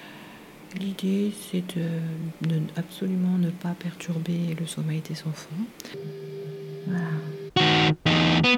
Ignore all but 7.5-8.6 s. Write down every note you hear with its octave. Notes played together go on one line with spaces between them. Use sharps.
D#3 F#4
E2 D#4
B3